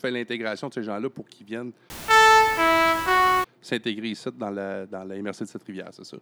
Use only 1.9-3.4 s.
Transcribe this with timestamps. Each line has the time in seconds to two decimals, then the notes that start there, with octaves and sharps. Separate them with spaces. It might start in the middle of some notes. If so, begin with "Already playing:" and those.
2.09 A4
2.58 E4
3.07 F#4